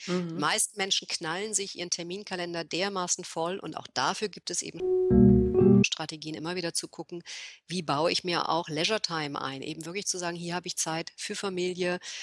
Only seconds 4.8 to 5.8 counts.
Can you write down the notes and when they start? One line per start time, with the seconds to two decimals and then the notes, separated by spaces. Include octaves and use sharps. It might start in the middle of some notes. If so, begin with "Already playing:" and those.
Already playing: F#4
5.11 C#2 B2 G3 A#3
5.54 F#4
5.59 B2 G3 A#3 G4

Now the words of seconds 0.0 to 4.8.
Mhm. Die meisten Menschen knallen sich ihren Terminkalender dermaßen voll und auch dafür gibt es eben